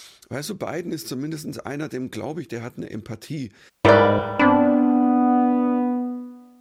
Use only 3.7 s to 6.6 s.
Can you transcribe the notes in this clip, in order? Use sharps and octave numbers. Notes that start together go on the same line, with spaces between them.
G#2 G3 E4 A#4 B4 D5
B3 C4 D4 B5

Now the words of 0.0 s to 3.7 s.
Weißt du, Biden ist zumindest einer, dem glaube ich, der hat eine Empathie.